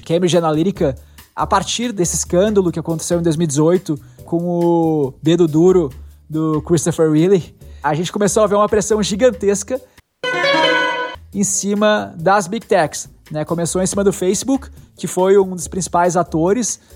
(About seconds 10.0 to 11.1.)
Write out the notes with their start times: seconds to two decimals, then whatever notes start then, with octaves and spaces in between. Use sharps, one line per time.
10.24 B4
10.33 F4
10.43 C#5
10.53 D#4
10.63 B4